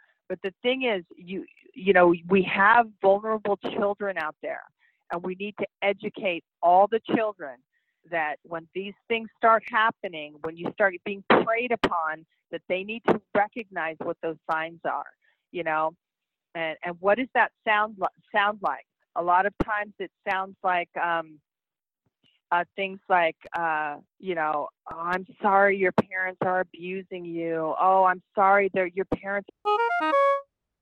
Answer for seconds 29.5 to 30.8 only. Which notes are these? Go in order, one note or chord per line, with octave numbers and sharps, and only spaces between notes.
G#4
A#4
F5
D#4
C#5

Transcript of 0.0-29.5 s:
But the thing is you you know we have vulnerable children out there and we need to educate all the children that when these things start happening when you start being preyed upon that they need to recognize what those signs are you know and and what does that sound sound like a lot of times it sounds like um uh, things like, uh, you know, oh, I'm sorry your parents are abusing you. Oh, I'm sorry that your parents